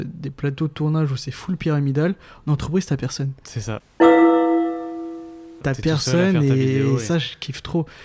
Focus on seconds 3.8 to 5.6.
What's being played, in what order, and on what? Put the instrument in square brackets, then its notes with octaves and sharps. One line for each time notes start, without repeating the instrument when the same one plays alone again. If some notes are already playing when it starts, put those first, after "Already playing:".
[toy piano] E4 B4 F5 D6 E6